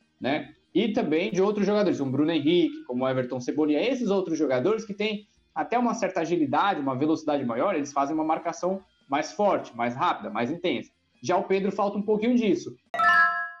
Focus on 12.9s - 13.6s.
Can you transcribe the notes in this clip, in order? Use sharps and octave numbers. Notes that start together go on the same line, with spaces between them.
F5 C6 E6 G#6 A6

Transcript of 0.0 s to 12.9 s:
né? E também de outros jogadores, como Bruno Henrique, como Everton Cebolinha, esses outros jogadores que têm até uma certa agilidade, uma velocidade maior, eles fazem uma marcação mais forte, mais rápida, mais intensa. Já o Pedro falta um pouquinho disso.